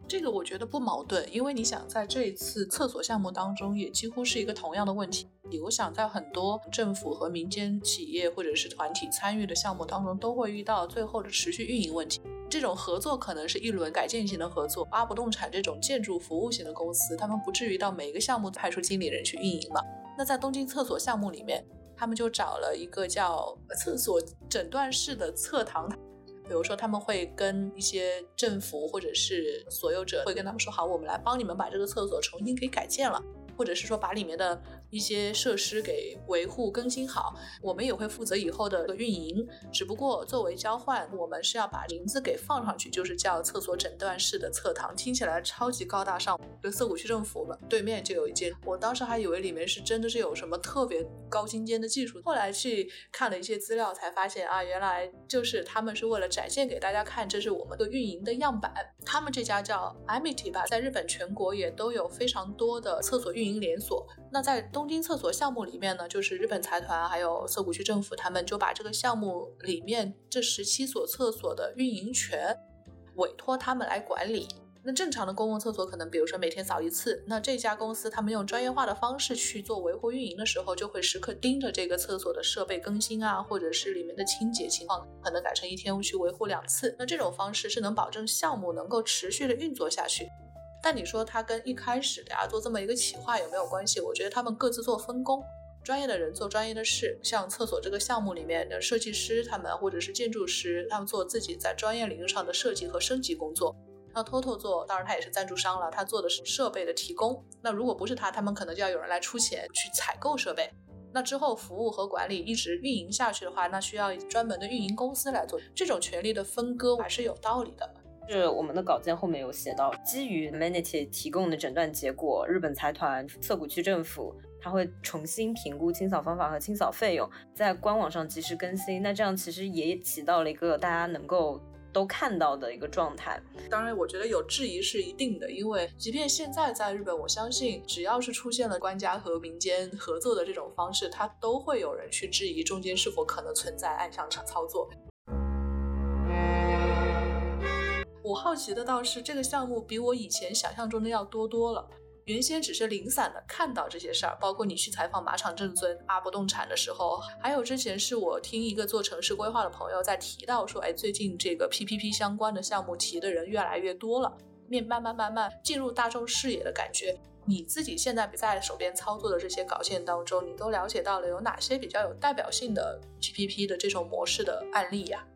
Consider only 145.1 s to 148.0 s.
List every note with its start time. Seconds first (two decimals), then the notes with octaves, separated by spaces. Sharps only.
145.28 C#2
146.26 F3 A#4
147.60 G4 C#5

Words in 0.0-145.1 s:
这个我觉得不矛盾，因为你想在这一次厕所项目当中，也几乎是一个同样的问题。我想在很多政府和民间企业或者是团体参与的项目当中，都会遇到最后的持续运营问题。这种合作可能是一轮改建型的合作，阿不动产这种建筑服务型的公司，他们不至于到每一个项目派出经理人去运营嘛。那在东京厕所项目里面，他们就找了一个叫厕所诊断室的侧堂，比如说他们会跟一些政府或者是所有者会跟他们说好，我们来帮你们把这个厕所重新给改建了。或者是说把里面的一些设施给维护更新好，我们也会负责以后的运营。只不过作为交换，我们是要把名字给放上去，就是叫厕所诊断室的侧堂，听起来超级高大上。就涩谷区政府嘛，对面就有一间，我当时还以为里面是真的是有什么特别高精尖的技术，后来去看了一些资料才发现啊，原来就是他们是为了展现给大家看，这是我们的运营的样板。他们这家叫 Amity 吧，在日本全国也都有非常多的厕所运。运营连锁，那在东京厕所项目里面呢，就是日本财团还有涩谷区政府，他们就把这个项目里面这十七所厕所的运营权委托他们来管理。那正常的公共厕所可能，比如说每天扫一次，那这家公司他们用专业化的方式去做维护运营的时候，就会时刻盯着这个厕所的设备更新啊，或者是里面的清洁情况，可能改成一天去维护两次。那这种方式是能保证项目能够持续的运作下去。但你说他跟一开始大家做这么一个企划有没有关系？我觉得他们各自做分工，专业的人做专业的事，像厕所这个项目里面的设计师他们或者是建筑师，他们做自己在专业领域上的设计和升级工作。那 Toto 做，当然他也是赞助商了，他做的是设备的提供。那如果不是他，他们可能就要有人来出钱去采购设备。那之后服务和管理一直运营下去的话，那需要专门的运营公司来做。这种权利的分割还是有道理的。是我们的稿件后面有写到，基于 Manity 提供的诊断结果，日本财团涩谷区政府他会重新评估清扫方法和清扫费用，在官网上及时更新。那这样其实也起到了一个大家能够都看到的一个状态。当然，我觉得有质疑是一定的，因为即便现在在日本，我相信只要是出现了官家和民间合作的这种方式，它都会有人去质疑中间是否可能存在暗箱操作。